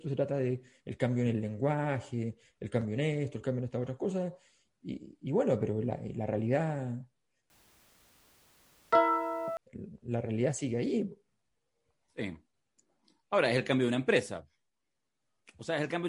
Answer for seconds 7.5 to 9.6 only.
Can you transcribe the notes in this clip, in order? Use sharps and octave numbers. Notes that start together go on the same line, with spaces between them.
E4 A#4 E5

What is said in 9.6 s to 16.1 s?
la realidad sigue ahí. Sí. Ahora es el cambio de una empresa. O sea, es el cambio